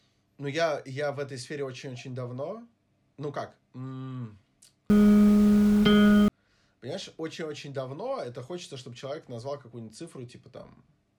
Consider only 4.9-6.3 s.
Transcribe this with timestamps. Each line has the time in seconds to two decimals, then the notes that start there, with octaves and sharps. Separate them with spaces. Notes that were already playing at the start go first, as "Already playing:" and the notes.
Already playing: G#3
5.86 G#3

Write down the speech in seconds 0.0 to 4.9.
Ну, я, я в этой сфере очень-очень давно. Ну как? М-м-